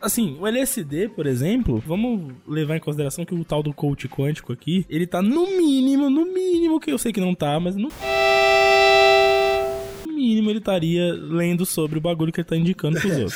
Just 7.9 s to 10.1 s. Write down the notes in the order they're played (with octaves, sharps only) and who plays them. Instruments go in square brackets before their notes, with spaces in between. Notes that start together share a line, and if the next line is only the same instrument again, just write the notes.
[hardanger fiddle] G4 E5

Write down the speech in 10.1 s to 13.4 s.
mínimo ele estaria lendo sobre o bagulho que ele tá indicando pros outros.